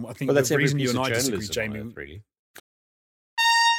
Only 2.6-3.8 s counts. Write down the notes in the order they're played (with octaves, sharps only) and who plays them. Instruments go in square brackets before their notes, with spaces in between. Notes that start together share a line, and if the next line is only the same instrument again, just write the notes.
[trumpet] A#5